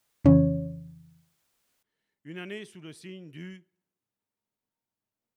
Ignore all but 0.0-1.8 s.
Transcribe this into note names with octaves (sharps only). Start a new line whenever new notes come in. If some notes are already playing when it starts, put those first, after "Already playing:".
F2 C#3 E3 C#4 C#5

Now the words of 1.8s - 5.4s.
Une année sous le signe du